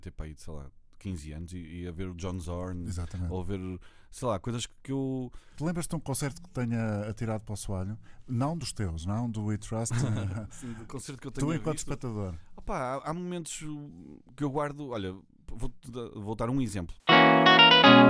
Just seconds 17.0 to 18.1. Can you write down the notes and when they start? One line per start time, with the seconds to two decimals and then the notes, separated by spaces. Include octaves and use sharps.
17.09 E3 A#3 C#4 F#4
17.46 F#4
17.59 A#4
17.71 B4
17.84 B2 G#3 C#4 G#4